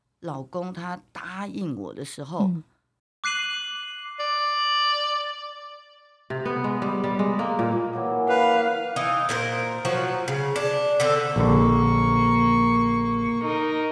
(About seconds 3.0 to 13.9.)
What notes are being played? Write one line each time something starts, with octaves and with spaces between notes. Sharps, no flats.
D6 F#6 C7 D#7 F#7
D5
C3
B3
G#3
G3
G3
G#3
A#3
A#2
E3 F#3 A#3
B4 F5
E3 D#4 F5
A#2 A#4 C5
F3 F#3 F#4
C#3
D4
D3 C4 A4
A#1 D3 A#3 C#6
D#4 A#4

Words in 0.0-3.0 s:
老公他答应我的时候，嗯、